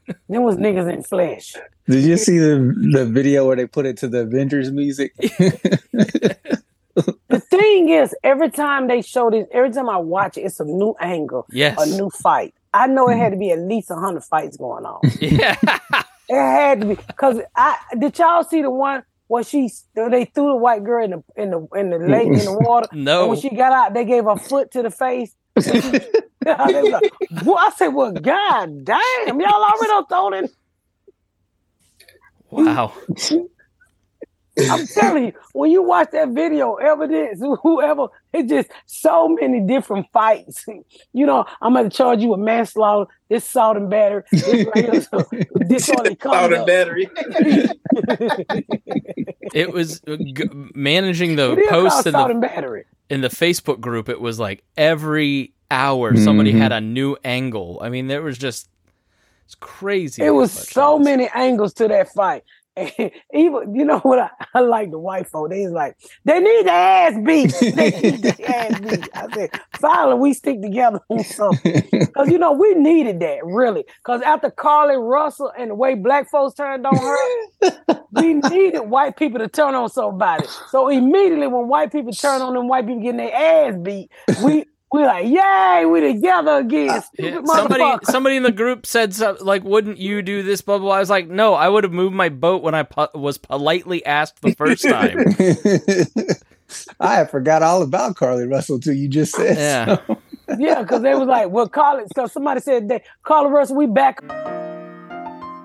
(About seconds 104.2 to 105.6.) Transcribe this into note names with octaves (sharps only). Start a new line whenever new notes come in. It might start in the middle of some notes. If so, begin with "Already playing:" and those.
Already playing: D3 A3 C4
D#5
F3 A#3 D#4 D#5
F3 C4 D#4 F5
A5
C6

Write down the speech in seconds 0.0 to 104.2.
there was niggas in flesh. Did you see the the video where they put it to the Avengers music? The thing is, every time they show this, every time I watch it, it's a new angle, Yes. a new fight. I know it had mm-hmm. to be at least hundred fights going on. Yeah. It had to be because I did y'all see the one where she they threw the white girl in the in the in the lake in the water. No. And when she got out, they gave her foot to the face. They like, "Boy," I said, "Well, god damn, y'all already done thrown in." Wow. I'm telling you, when you watch that video, evidence, whoever, it's just so many different fights. You know, I'm gonna charge you with manslaughter, this salt and batter, this right here, so disorderly Out of battery. It was uh, g- managing the It is posts in the and battery. in the Facebook group. It was like every hour somebody Mhm. had a new angle. I mean, there was just it's crazy. It was so many angles to that fight. And even you know what I, I like the white folk. They was like, they need the ass beat. They need ass beat. I said, finally we stick together on something. Because you know, we needed that, really. Because after Carlee Russell and the way black folks turned on her, we needed white people to turn on somebody. So immediately when white people turn on them white people getting their ass beat, we we like, yay, we're together again. Uh, yeah, somebody somebody in the group said something like wouldn't you do this blah blah blah. I was like no I would have moved my boat when I po- was politely asked the first time I forgot all about Carlee Russell till you just said. Yeah. so. Yeah, because they was like, well, Carlee, So somebody said that Carla Russell, we back